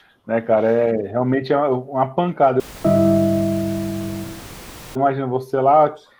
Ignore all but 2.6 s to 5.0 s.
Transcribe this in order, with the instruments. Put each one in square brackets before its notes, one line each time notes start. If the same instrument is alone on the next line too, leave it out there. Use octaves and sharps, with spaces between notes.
[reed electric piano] G#2 D3 G3 E4 D#5 E5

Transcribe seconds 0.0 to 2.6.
né, cara? É realmente é uma pancada.